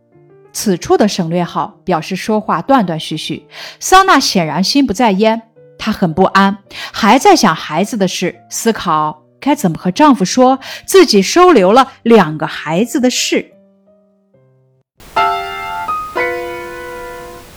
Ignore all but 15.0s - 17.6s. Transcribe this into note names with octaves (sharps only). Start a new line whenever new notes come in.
G4 F5 A5 E6
D#6
F4 B4 B6 C#7